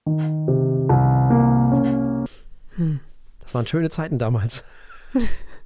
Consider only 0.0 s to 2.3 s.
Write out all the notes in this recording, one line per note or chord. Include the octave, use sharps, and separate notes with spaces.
D#3
C3
C2
A#3
C#4